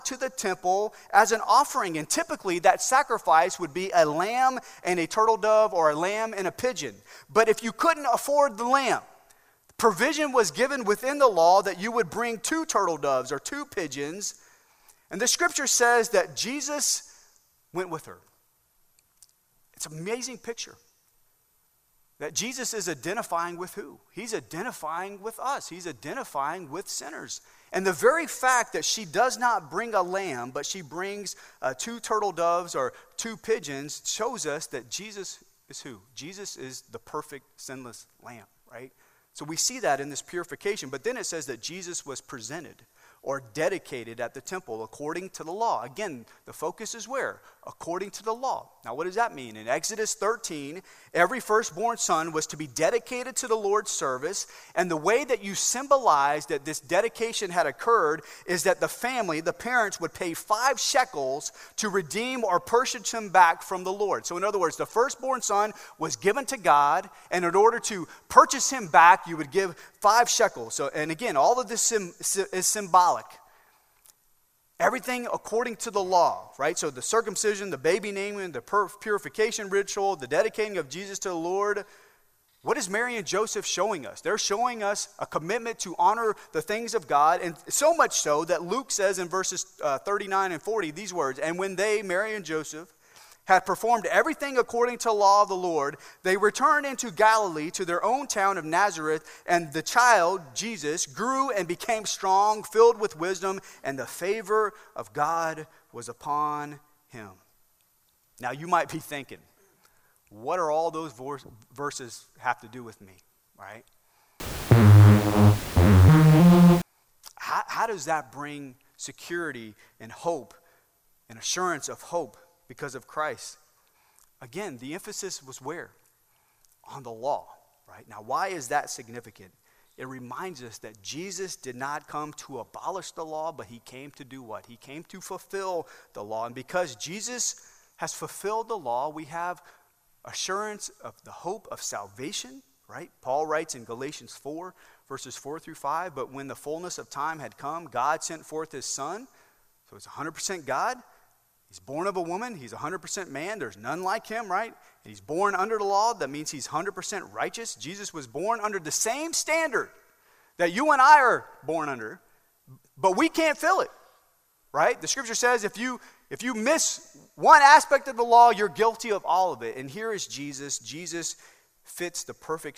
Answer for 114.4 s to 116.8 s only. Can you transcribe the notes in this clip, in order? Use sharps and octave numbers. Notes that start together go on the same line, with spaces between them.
A#2
G#2
F2
G#2
F#2
D#3
F3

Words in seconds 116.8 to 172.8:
How, how does that bring security and hope and assurance of hope because of Christ? Again, the emphasis was where? On the law, right? Now, why is that significant? It reminds us that Jesus did not come to abolish the law, but he came to do what? He came to fulfill the law. And because Jesus has fulfilled the law, we have assurance of the hope of salvation, right? Paul writes in Galatians 4, verses 4 through 5, but when the fullness of time had come, God sent forth his son. So it's 100% God He's born of a woman. He's 100% man. There's none like him, right? And he's born under the law. That means he's 100% righteous. Jesus was born under the same standard that you and I are born under, but we can't fill it, right? The scripture says if you if you miss one aspect of the law, you're guilty of all of it. And here is Jesus. Jesus fits the perfect